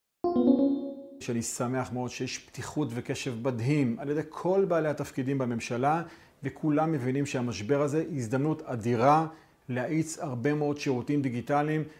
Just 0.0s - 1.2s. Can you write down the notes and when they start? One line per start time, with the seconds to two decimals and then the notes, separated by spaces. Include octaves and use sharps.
0.24 F4
0.36 B3
0.47 C#4
0.59 C#4